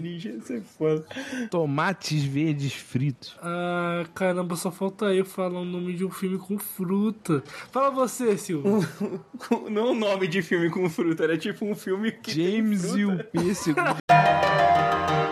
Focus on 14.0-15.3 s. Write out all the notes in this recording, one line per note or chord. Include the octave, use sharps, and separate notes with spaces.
D#3 G3 F5
F2 D#5
D#3 G3 D5
F2 F5
D#3 G3
F2
D#3 G3